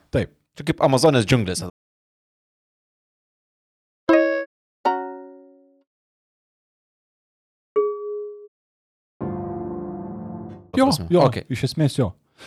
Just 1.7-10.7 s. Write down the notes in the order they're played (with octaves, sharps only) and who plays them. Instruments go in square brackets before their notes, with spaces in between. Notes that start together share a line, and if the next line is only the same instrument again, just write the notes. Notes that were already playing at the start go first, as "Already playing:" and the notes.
[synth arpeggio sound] E4 D#5 [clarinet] C#5
[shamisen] C#4 F#4 A#5
[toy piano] G#4
[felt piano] A1 D2 G2 [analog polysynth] F3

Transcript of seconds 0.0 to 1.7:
Taip, Čia kaip Amazonės džiunglėse.